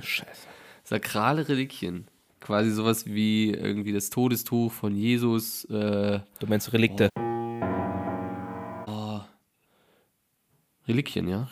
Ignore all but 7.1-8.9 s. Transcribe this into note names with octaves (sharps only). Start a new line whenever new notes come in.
A#2
F#2
G2
F#2
F#2